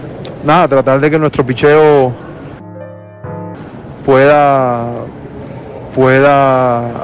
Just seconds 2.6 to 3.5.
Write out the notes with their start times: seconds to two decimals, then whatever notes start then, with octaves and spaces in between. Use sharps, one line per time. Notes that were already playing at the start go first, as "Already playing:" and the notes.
Already playing: G#2 F3
2.75 C5
2.81 D5
3.24 G#2 F3 B4